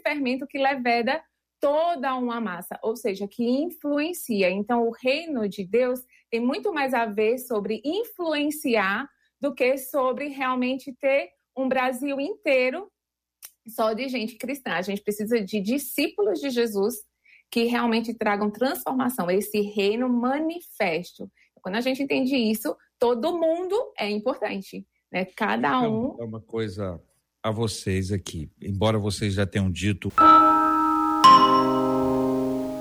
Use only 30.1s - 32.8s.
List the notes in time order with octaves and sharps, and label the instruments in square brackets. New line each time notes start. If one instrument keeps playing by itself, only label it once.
[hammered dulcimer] D#4 G#4 [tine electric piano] E6
[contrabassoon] C3 [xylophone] C6